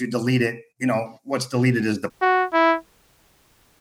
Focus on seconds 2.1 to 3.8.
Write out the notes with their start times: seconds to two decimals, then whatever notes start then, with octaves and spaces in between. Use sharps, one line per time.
2.22 F#4
2.53 E4